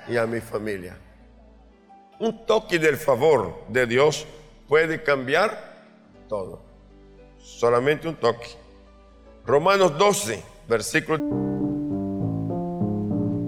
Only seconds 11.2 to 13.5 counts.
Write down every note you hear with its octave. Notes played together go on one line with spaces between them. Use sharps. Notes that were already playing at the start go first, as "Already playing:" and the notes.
Already playing: D4
C2
D3
G2
A1
F3
G#2
A#1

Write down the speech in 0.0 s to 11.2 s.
y a mi familia. Un toque del favor de Dios puede cambiar todo. Solamente un toque. Romanos 12, versículos